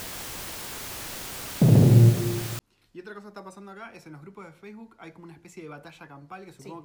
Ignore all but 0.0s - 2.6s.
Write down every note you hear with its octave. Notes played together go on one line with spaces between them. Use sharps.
B2
A2
C3
A#2